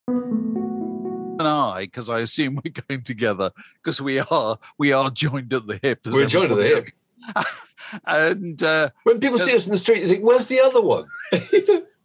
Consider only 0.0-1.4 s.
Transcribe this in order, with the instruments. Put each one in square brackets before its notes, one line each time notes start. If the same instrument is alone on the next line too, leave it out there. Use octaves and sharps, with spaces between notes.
[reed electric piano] B3
A3
F#4
E4
F#4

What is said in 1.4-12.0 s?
and I, because I assume we're going together, because we are, we are joined at the hip. We're joined at the hip. and uh, When people see us in the street, they think, "Where's the other one?"